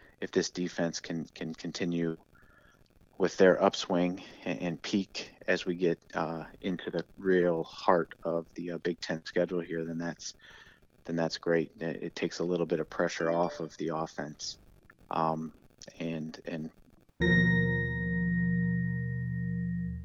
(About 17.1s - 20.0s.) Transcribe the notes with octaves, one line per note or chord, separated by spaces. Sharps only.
D#2 B2 F3 A#4 A#6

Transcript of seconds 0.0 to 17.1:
if this defense can can continue with their upswing and, and peak as we get uh, into the real heart of the uh, Big Ten schedule here, then that's then that's great. It, it, takes a little bit of pressure off of the offense, um, and and